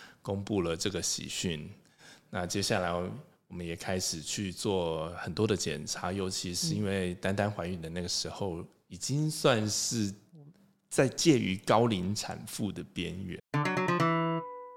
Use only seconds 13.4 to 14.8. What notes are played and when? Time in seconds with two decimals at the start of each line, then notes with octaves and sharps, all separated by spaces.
13.54 D3
13.65 F#3
13.77 F#3
13.88 F3
14.00 E3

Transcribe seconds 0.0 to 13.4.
公布了这个喜讯。那接下来我们也开始去做很多的检查，尤其是因为丹丹怀孕的那个时候，已经算是在介于高龄产妇的边缘。